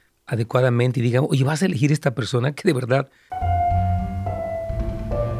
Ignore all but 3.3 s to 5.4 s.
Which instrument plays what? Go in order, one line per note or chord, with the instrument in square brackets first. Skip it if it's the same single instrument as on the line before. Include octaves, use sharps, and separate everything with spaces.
[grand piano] F#5
[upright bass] F2 [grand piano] F5
[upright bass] F#2
G2
[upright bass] G#2 [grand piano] E5
[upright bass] A#2
A2
G#2
A2
[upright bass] A#2 [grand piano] D5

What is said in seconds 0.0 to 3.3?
adecuadamente y digan, oye, vas a elegir esta persona que de verdad